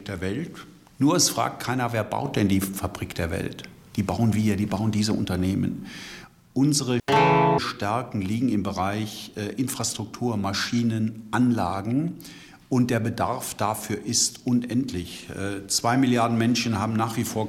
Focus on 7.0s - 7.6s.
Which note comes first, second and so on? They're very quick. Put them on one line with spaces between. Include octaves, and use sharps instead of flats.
C#3 A3 E3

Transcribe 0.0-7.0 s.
der Welt. Nur es fragt keiner, wer baut denn die Fabrik der Welt? Die bauen wir, die bauen diese Unternehmen. Unsere